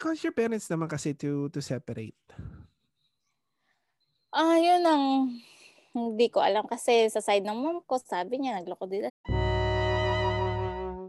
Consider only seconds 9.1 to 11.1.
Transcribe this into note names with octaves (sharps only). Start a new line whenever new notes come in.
C2 G#2 F#3 D#5 B5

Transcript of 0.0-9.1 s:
caused your parents naman kasi to to separate? Ah, yun ang hindi ko alam kasi sa side ng mom ko, sabi niya nagloko din